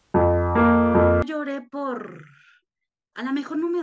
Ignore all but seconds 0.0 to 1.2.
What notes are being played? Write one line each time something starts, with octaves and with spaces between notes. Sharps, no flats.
F2
A#3
F2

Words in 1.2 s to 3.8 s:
lloré por a lo mejor no me